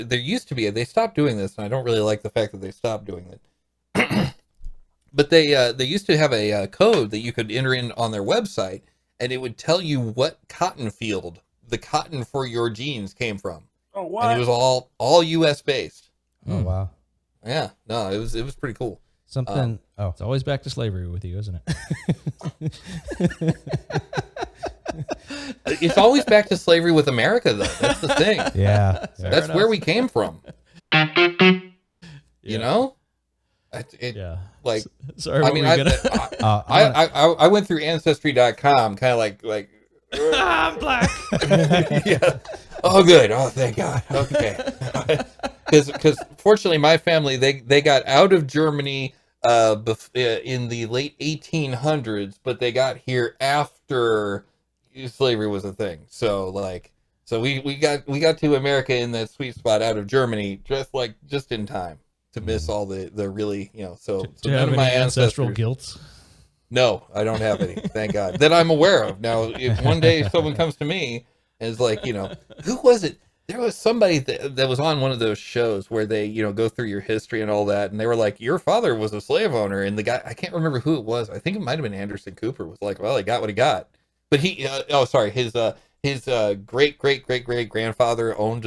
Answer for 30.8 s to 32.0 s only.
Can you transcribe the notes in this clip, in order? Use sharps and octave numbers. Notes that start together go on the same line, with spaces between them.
D#3
F3
F#3